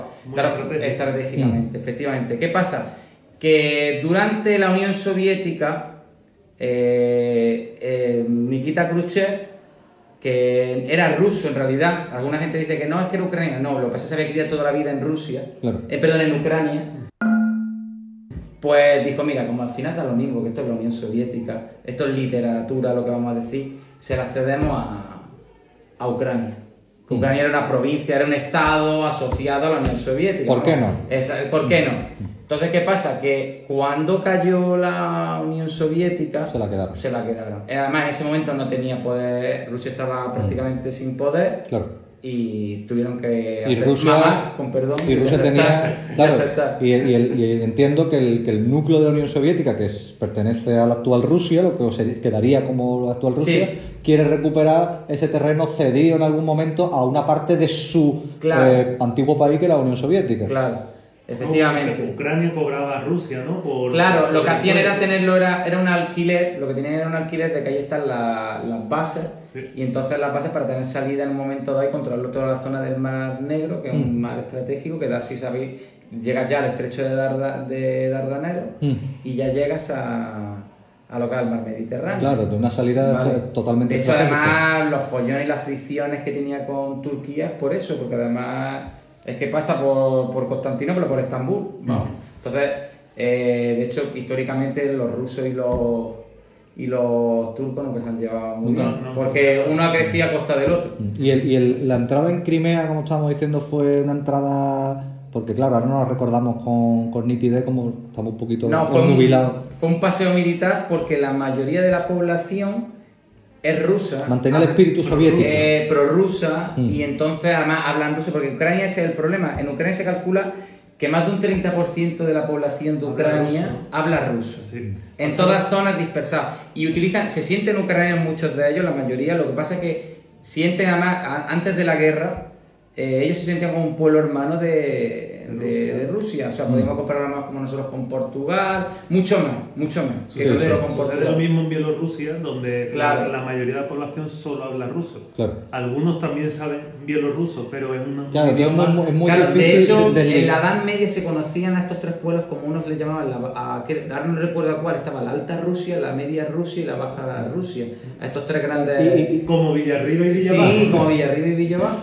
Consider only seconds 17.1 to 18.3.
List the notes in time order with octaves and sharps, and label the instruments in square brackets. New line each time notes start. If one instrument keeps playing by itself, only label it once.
[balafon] A3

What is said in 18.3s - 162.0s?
pues dijo, mira, como al final da lo mismo, que esto es la Unión Soviética, esto es literatura, lo que vamos a decir, se la cedemos a, a Ucrania. Que Ucrania era una provincia, era un estado asociado a la Unión Soviética. ¿Por qué no? Esa- ¿Por qué no? Entonces, ¿qué pasa? Que cuando cayó la Unión Soviética, Se la quedaron. se la quedaron. Eh, Además, en ese momento no tenía poder, Rusia estaba prácticamente sin poder Claro. y tuvieron que Y hacer Rusia, mamar, con perdón, y Rusia aceptar- tenía, claro, y, y el- y entiendo que el, que el núcleo de la Unión Soviética, que es- pertenece a la actual Rusia, lo que se quedaría como la actual Rusia, Sí. quiere recuperar ese terreno cedido en algún momento a una parte de su Claro. eh, antiguo país, que es la Unión Soviética. Claro, efectivamente. No, Ucrania cobraba a Rusia, ¿no? Por, Claro, lo que hacían era tenerlo, era, era un alquiler, lo que tenían era un alquiler de que ahí están la- las bases, Sí. y entonces las bases para tener salida en un momento dado y controlar toda la zona del Mar Negro, que es un mar estratégico, que da, si sabéis, llegas ya al estrecho de, Darda- de Dardanelo Mm. y ya llegas a, a lo que es el mar Mediterráneo. Claro, de una salida Vale. totalmente De hecho, estratégica. además, los follones y las fricciones que tenía con Turquía es por eso, porque además es que pasa por, por Constantinopla, por Estambul. vamos. Entonces, eh, de hecho, históricamente los rusos y los, y los turcos nunca se han llevado muy No, bien, no, porque no. uno ha crecido a costa del otro. Y, el, y el- la entrada en Crimea, como estábamos diciendo, fue una entrada. Porque, claro, ahora no nos recordamos con, con nitidez, como estamos un poquito No, fue un, fue un paseo militar porque la mayoría de la población es rusa. Mantenía el Ah, espíritu soviético. eh, prorrusa Mm. y entonces además hablan ruso porque Ucrania ese es el problema. En Ucrania se calcula que más de un 30% de la población de Habla Ucrania ruso. habla ruso. Sí. En todas zonas dispersadas. Y utilizan, se sienten ucranianos muchos de ellos, la mayoría. Lo que pasa es que sienten además, a- antes de la guerra, eh, ellos se sentían como un pueblo hermano de, de, de Rusia. O sea, podemos comparar más como nosotros con Portugal, mucho más, mucho más. Que Sí, sí. con Sucede lo Portugal. mismo en Bielorrusia, donde Claro. la, la mayoría de la población solo habla ruso. Claro. Algunos también saben bielorruso, pero es un Claro, idioma... muy, es muy Claro, difícil de hecho, de- de- en la Edad Media se conocían a estos tres pueblos como unos le llamaban, la, a, que- ahora no recuerdo a cuál, estaba la Alta Rusia, la Media Rusia y la Baja Rusia. A estos tres grandes... Y- y- Como Villarriba y Villabajo. Sí, como Villarriba y Villabajo.